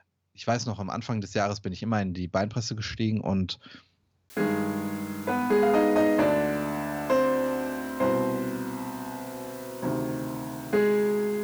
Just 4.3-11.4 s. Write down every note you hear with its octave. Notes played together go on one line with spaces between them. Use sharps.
G2 D#3 G#3 G#4
B3 B4
G#3 G#4
F5
D#4 D#5
D#4 D#5
D2 D3 D4 D5
C4 C5
C2 B2 C4 C5
D2 C3 D#3
G#3 G#4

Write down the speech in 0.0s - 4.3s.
ich weiß noch, am Anfang des Jahres bin ich immer in die Beinpresse gestiegen und